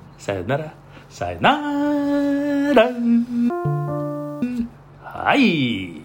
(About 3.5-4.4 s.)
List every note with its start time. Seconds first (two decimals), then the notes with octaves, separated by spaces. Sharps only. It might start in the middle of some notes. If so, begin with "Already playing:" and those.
Already playing: F4
3.65 D3
3.88 D4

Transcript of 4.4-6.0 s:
はい。